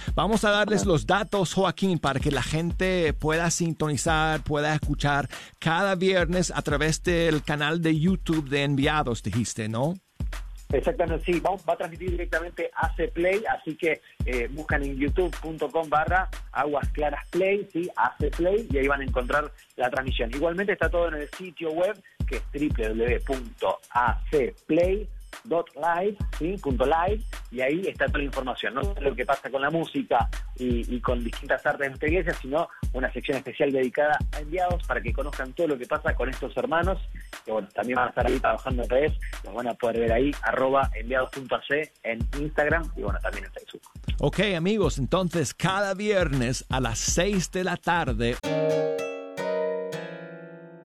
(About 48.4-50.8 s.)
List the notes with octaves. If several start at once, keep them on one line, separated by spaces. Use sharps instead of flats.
D#3 C#4 D4
C#4 G4 C#5 G#5
E5
F#3 A#4 B4 D#5
E3 F3 G#5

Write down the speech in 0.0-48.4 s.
Vamos a darles los datos, Joaquín, para que la gente pueda sintonizar, pueda escuchar cada viernes a través del canal de YouTube de Enviados, dijiste, ¿no? Exactamente, sí, va a transmitir directamente AC Play, así que eh, buscan en youtube.com barra Aguas Claras Play, sí, AC Play, y ahí van a encontrar la transmisión. Igualmente está todo en el sitio web, que es www.acplay.live, sí, punto live, y ahí está toda la información, no solo lo que pasa con la música y, y con distintas artes de sino una sección especial dedicada a enviados para que conozcan todo lo que pasa con estos hermanos, que bueno, también van a estar ahí trabajando en redes, los van a poder ver ahí, arroba enviados.ac en Instagram y bueno, también en Facebook. Ok amigos, entonces cada viernes a las 6 de la tarde,